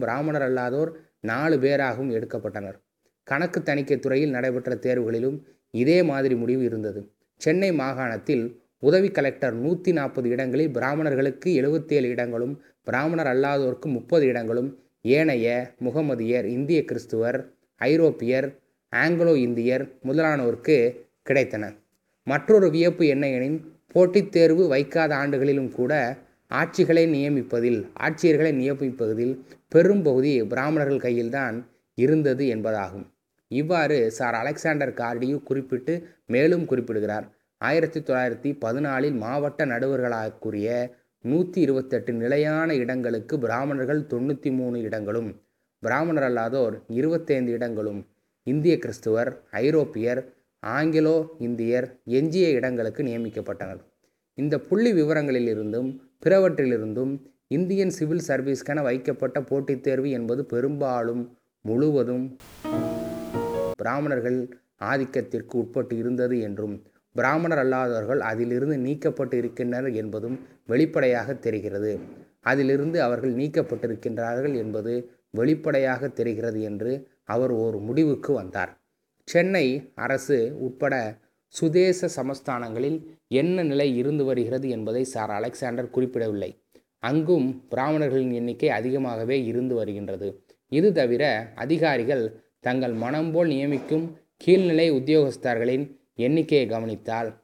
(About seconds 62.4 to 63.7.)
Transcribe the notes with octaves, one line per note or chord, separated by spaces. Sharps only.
D#4
A#1 A#2 E4
A#1 A#2 A#4
C#5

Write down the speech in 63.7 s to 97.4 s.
பிராமணர்கள் ஆதிக்கத்திற்கு உட்பட்டு இருந்தது என்றும் பிராமணர் அல்லாதவர்கள் அதிலிருந்து நீக்கப்பட்டு இருக்கின்றனர் என்பதும் வெளிப்படையாக தெரிகிறது. அதிலிருந்து அவர்கள் நீக்கப்பட்டிருக்கின்றார்கள் என்பது வெளிப்படையாக தெரிகிறது என்று அவர் ஒரு முடிவுக்கு வந்தார். சென்னை அரசு உட்பட சுதேச சமஸ்தானங்களில் என்ன நிலை இருந்து வருகிறது என்பதை சார் அலெக்சாண்டர் குறிப்பிடவில்லை. அங்கும் பிராமணர்களின் எண்ணிக்கை அதிகமாகவே இருந்து வருகின்றது. இது தவிர அதிகாரிகள் தங்கள் மனம் போல் நியமிக்கும் கீழ்நிலை உத்தியோகஸ்தர்களின் எண்ணிக்கையை கவனித்தால்